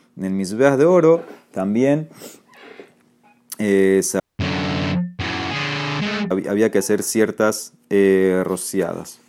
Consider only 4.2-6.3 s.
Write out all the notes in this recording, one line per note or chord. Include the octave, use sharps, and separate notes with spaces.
F#2 D3
F#2 E3
D3 G#4
G#3 A3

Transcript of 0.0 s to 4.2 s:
En el misbeas de oro también eh,